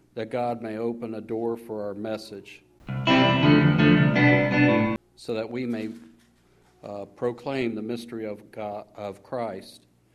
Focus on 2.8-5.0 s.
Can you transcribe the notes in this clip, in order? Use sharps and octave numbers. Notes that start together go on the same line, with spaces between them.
C2
C3 G3 C4 E4
E2
D3 F3 A3
E2
D3 F3 A3
C2
B2 B3 D4
C2
B2 B3 D4
A2